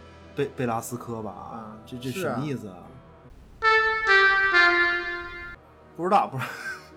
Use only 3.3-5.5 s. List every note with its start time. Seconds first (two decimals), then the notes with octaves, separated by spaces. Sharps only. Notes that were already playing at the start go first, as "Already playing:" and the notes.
3.63 A4
4.08 G4
4.53 F4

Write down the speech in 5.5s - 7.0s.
不知道，不知道，